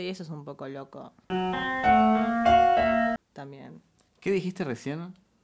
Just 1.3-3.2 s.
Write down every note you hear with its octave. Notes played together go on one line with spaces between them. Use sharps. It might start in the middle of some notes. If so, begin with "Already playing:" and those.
Already playing: F#3
C4
A3 F#5
A#3
F#4 F5
A#3 E5